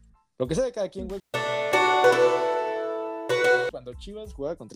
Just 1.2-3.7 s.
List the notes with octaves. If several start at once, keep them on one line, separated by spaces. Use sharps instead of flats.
A3 D4
D4 F#4
B4
E4 A4
F#4 B4
F#4